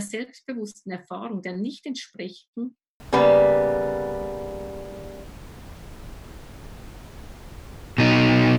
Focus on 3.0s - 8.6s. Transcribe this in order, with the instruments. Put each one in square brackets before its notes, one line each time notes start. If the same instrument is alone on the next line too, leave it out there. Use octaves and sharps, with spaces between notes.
[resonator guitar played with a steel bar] C#3 G3 A#3 B3 B4
[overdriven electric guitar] B2 D#4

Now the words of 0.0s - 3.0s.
selbstbewussten Erfahrung der Nichtentsprechung